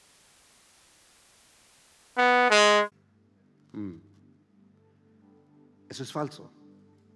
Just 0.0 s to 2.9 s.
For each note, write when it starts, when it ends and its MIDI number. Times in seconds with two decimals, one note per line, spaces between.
2.17 2.48 59
2.50 2.81 56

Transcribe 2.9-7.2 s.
Mm. Eso es falso.